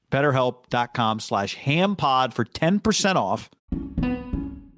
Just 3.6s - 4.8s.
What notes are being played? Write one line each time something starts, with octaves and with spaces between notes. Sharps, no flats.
C#4
C#4
B3
C#4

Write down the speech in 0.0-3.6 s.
BetterHelp.com slash hampod for 10% off.